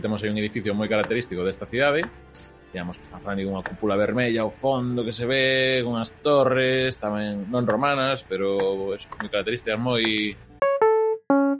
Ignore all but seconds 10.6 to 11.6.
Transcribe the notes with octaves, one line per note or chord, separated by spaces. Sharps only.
C#5
A4
C#4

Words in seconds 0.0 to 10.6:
temos aí un edificio moi característico desta cidade. Digamos que está falando unha cúpula vermella ao fondo que se ve, unhas torres, tamén non romanas, pero es moi características moi